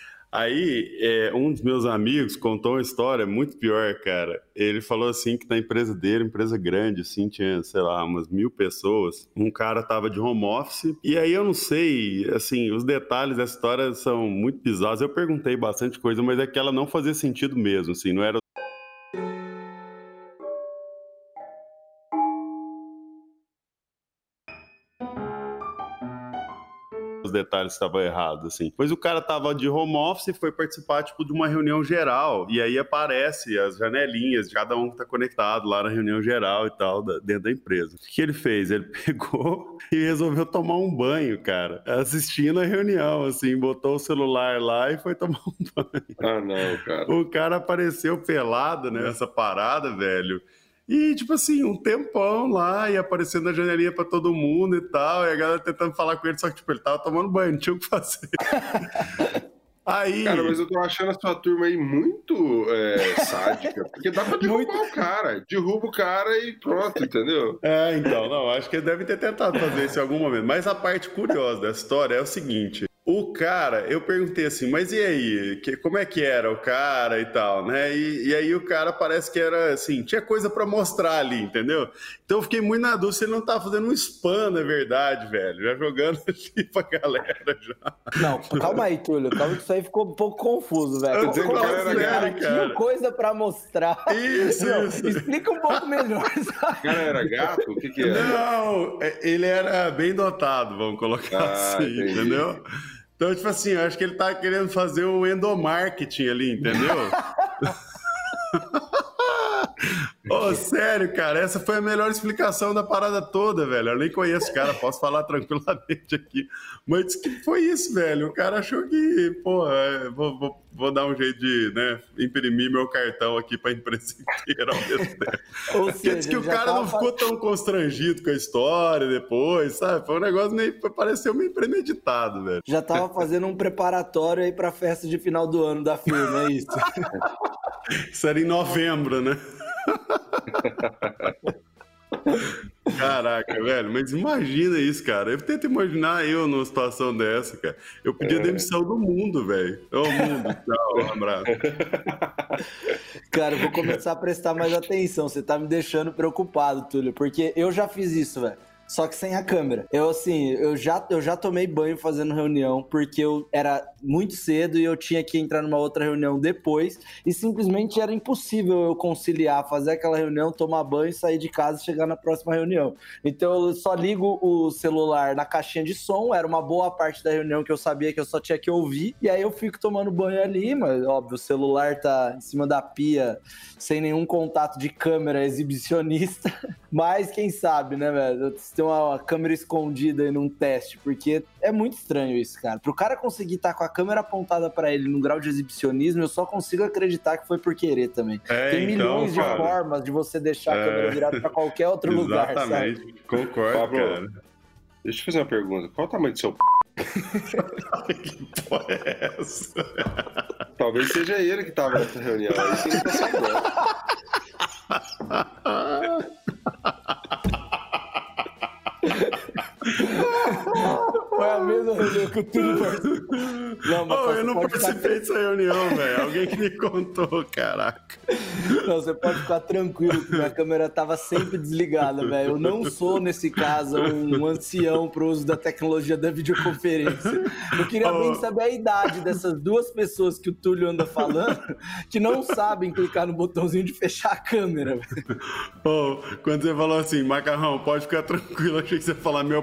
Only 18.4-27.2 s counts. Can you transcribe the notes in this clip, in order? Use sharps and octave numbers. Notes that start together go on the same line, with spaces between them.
C5 G#5
F#3 A4
G4 G#4 D5
D#5 G5
D#4 G4 E5 G#5 C6
D#7
B3
C#2
D6
G5
B2
F#5
C6
A3